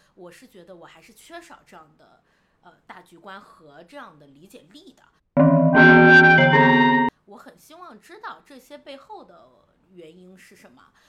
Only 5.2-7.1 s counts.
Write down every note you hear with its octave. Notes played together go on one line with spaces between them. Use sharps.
D#3 E3
E3 B3 F#4 G5
D3 C7 F#7
B3 C4 A#5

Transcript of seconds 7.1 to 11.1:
我很希望知道这些背后的。原因是什么？